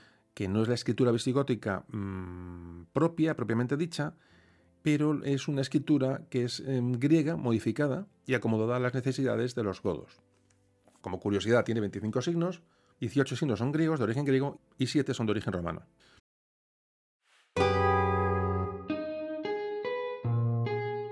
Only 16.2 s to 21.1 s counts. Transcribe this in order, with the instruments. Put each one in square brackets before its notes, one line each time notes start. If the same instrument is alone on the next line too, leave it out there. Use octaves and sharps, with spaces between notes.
[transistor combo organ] F#2 [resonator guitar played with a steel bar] G4 B4 [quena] G#4
[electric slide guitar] D#4
G#4
B4
A#2
G#4